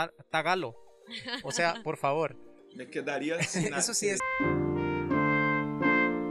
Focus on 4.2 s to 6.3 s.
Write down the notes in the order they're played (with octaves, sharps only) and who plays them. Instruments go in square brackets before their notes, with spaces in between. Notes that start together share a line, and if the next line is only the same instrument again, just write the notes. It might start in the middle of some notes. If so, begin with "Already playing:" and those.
Already playing: [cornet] C5
[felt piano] F2 D3 G3 D4
[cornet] A#4
[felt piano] D3 A3 D4 [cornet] C5
[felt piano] F3 A#3 D4 A4 [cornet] C5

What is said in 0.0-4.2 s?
tagalo? O sea, por favor. Me quedaría sin, Eso sí es...